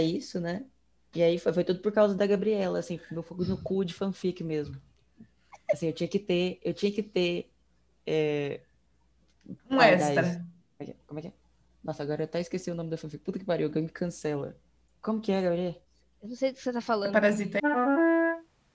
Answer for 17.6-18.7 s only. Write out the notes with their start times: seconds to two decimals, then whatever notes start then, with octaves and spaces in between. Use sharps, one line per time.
17.63 D4
17.74 B3
17.85 C#4
17.95 E4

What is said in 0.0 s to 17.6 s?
isso, né? E aí foi, foi tudo por causa da Gabriela, assim, meu fogo no cu de fanfic mesmo. Assim, eu tinha que ter, eu tinha que ter é, um extra. É é? Como é que é? Nossa, agora eu até esqueci o nome da fanfic. Puta que pariu, alguém me cancela. Como que é, Gabriel? Eu não sei do que você tá falando. É Parasita